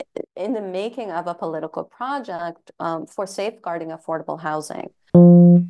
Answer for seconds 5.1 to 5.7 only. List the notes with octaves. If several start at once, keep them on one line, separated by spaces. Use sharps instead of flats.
F3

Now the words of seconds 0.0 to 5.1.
in the making of a political project um, for safeguarding affordable housing